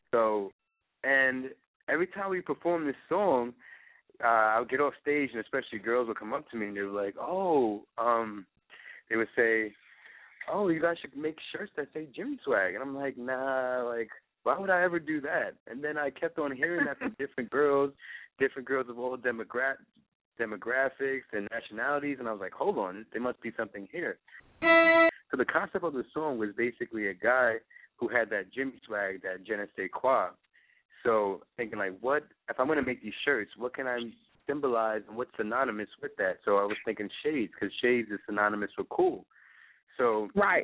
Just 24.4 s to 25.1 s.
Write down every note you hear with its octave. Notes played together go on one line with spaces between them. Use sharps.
E4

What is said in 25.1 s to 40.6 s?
So the concept of the song was basically a guy who had that Jimmy swag, that je ne sais quoi. So thinking like, what if I'm going to make these shirts? What can I symbolize and what's synonymous with that? So I was thinking shades because shades is synonymous with cool. So Right.